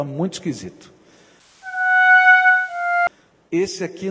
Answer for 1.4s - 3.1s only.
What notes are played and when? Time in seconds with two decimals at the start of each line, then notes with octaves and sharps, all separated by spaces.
1.65 F#5
2.70 F5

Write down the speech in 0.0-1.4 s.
muito esquisito.